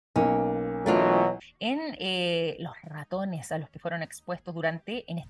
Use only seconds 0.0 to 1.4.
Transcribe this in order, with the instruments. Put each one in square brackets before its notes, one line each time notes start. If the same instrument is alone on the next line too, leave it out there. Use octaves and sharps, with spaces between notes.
[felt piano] B1 A#3 [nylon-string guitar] C#4
[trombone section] B2 E3 F#3 [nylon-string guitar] A3 D4 F4